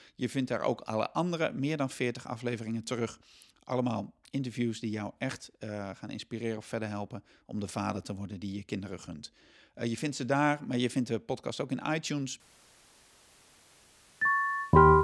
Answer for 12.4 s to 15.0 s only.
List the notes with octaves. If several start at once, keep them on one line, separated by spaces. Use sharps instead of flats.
C#6 A6
D#2 G4 B5 C6 F6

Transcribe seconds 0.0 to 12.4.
Je vindt daar ook alle andere, meer dan 40 afleveringen terug. Allemaal interviews die jou echt eh, gaan inspireren of verder helpen om de vader te worden die je kinderen gunt. Eh, je vindt ze daar, maar je vindt de podcast ook in iTunes.